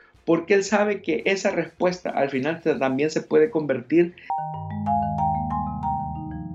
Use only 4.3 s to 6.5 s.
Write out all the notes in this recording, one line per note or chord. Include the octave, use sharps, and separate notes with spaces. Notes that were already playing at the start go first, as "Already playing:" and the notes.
Already playing: G5 A#5
D#3
G2
G#3
D#2 F5 G#5
D#3
D#2 G5 A#5
A#3
G3 G#5 C6
C3
D2 G5 A#5
D#3
D#4
F3